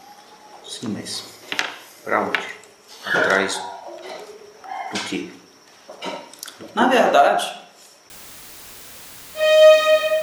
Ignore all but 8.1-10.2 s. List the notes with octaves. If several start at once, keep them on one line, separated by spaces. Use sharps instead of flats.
D#5